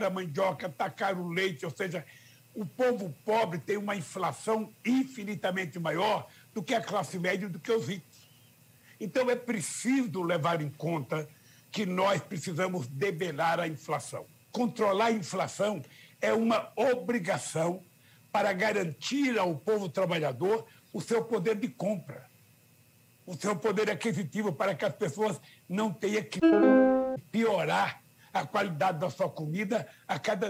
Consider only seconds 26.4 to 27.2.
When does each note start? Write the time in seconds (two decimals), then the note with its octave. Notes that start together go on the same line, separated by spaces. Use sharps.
26.43 E4
26.52 G#3
26.62 C4